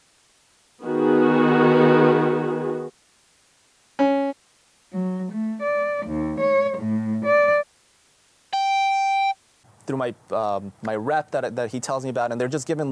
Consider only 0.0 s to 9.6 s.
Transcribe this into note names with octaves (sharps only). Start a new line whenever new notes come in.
D#3 B3 F#4 G#4
C#4
F#3
A3
D5
D#2
C#5
A2
D5
G5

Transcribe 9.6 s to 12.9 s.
through my um, my rep that, that he tells me about, and they're just giving